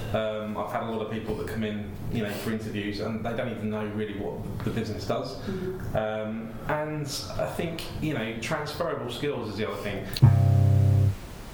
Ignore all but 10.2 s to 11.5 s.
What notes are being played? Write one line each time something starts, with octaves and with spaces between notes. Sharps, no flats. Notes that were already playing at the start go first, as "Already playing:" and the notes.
G2 C3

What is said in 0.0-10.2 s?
Um, I've had a lot of people that come in, you know, for interviews and they don't even know really what the business does. Um, and I think you know transferable skills is the other thing.